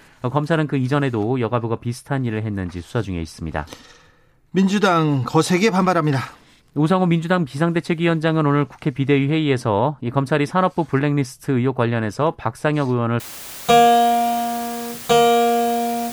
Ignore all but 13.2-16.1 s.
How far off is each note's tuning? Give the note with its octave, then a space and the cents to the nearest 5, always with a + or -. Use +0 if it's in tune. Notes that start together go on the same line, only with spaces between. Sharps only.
A#3 +20
A#3 +15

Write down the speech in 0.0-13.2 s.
어, 검찰은 그 이전에도 여가부가 비슷한 일을 했는지 수사 중에 있습니다. 민주당 거세게 반발합니다. 우상호 민주당 비상대책위원장은 오늘 국회 비대위 회의에서 이 검찰이 산업부 블랙리스트 의혹 관련해서 박상혁 의원을